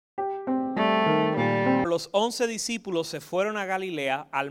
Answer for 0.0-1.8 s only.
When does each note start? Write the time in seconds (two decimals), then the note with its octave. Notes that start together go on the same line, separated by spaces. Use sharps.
0.18 G4
0.47 C4
0.76 G3 A3
1.06 D#3
1.36 A#2 G3
1.66 C4